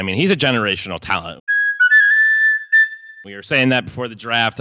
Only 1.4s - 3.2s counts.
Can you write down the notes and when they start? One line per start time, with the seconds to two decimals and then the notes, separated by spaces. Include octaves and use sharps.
1.48 G#6
1.80 F#6
1.91 A6
2.00 G#6
2.11 A6
2.73 A6